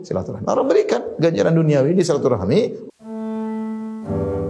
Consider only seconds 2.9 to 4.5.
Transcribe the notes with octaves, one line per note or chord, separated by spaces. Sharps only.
A3
E2 G2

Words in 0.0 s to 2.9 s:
silaturahmi. Allah berikan ganjaran duniawi di silaturahmi,